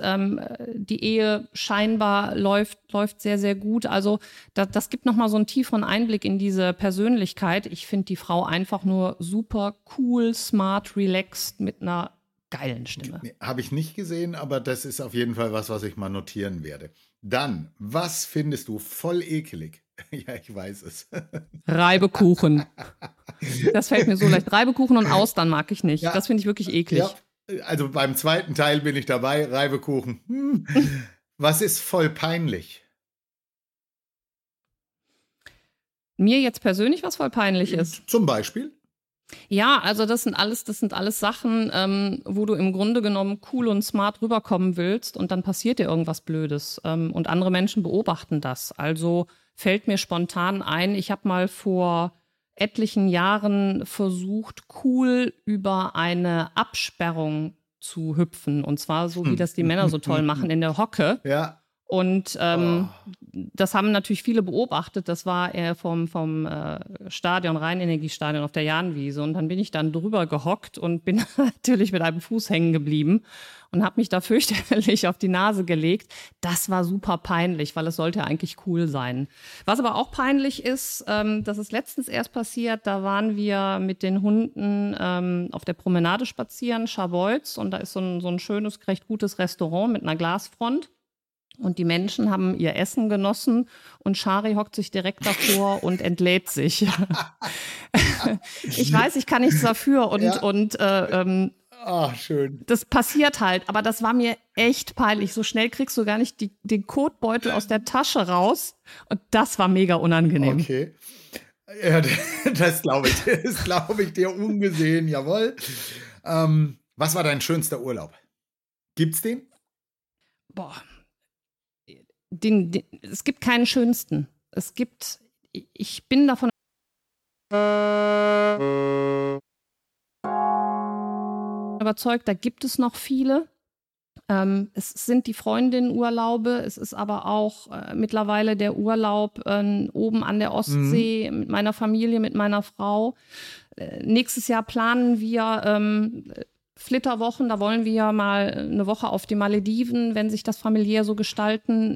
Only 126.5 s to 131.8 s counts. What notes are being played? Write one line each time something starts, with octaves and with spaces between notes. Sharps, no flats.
G#3
C#3
G#3 F#4 C#5 F5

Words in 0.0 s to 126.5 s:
Ähm, äh, die Ehe scheinbar läuft, läuft sehr, sehr gut. Also das, das gibt nochmal so einen tieferen Einblick in diese Persönlichkeit. Ich finde die Frau einfach nur super cool, smart, relaxed mit einer geilen Stimme. Nee, habe ich nicht gesehen, aber das ist auf jeden Fall was, was ich mal notieren werde. Dann, was findest du voll ekelig? ja, ich weiß es. Reibekuchen. Das fällt mir so leicht. Reibekuchen und Austern mag ich nicht. Ja. Das finde ich wirklich eklig. Ja, also beim zweiten Teil bin ich dabei. Reibekuchen. Hm. Was ist voll peinlich? Mir jetzt persönlich was voll peinlich ist. Zum Beispiel? Ja, also das sind alles, das sind alles Sachen, ähm, wo du im Grunde genommen cool und smart rüberkommen willst und dann passiert dir irgendwas Blödes ähm, und andere Menschen beobachten das. Also fällt mir spontan ein, ich habe mal vor etlichen Jahren versucht, cool über eine Absperrung zu hüpfen und zwar so wie das die Männer so toll machen in der Hocke. Ja. Und ähm, das haben natürlich viele beobachtet. Das war eher vom, vom äh, Stadion, Rheinenergiestadion auf der Jahnwiese. Und dann bin ich dann drüber gehockt und bin natürlich mit einem Fuß hängen geblieben und habe mich da fürchterlich auf die Nase gelegt. Das war super peinlich, weil es sollte ja eigentlich cool sein. Was aber auch peinlich ist, ähm, das ist letztens erst passiert, da waren wir mit den Hunden ähm, auf der Promenade spazieren, Scharbeutz, und da ist so ein, so ein schönes, recht gutes Restaurant mit einer Glasfront. Und die Menschen haben ihr Essen genossen und Shari hockt sich direkt davor und entlädt sich. ich weiß, ich kann nichts dafür und, Ja. und äh, ähm, Ah, schön. das passiert halt, aber das war mir echt peinlich. So schnell kriegst du gar nicht die, den Kotbeutel aus der Tasche raus und das war mega unangenehm. Okay. Ja, das glaube ich, das glaube ich dir ungesehen, jawohl. Ähm, was war dein schönster Urlaub? Gibt's den? Boah. Den, den, es gibt keinen schönsten. Es gibt, ich bin davon